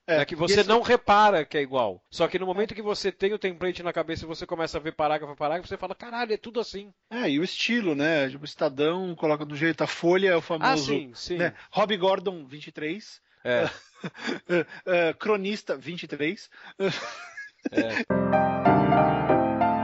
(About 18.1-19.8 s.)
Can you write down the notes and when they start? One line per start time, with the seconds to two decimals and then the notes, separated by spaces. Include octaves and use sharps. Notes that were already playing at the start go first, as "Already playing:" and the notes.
Already playing: F2 C3 G3 C5
18.32 D#5 G5
18.65 D2 C3 D#3 G3 F5 A5
18.92 F5
18.97 D#5 G5
19.29 A2 A3 C4 D#5 G5
19.61 F5 A5